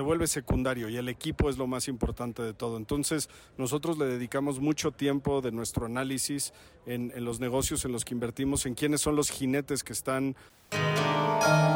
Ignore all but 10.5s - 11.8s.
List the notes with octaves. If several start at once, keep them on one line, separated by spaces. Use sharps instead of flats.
B2 D#3 G#3
A3 A#3 D4
D#3 A#4 G#5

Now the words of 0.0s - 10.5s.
vuelve secundario y el equipo es lo más importante de todo. Entonces, nosotros le dedicamos mucho tiempo de nuestro análisis en, en los negocios en los que invertimos, en quiénes son los jinetes que están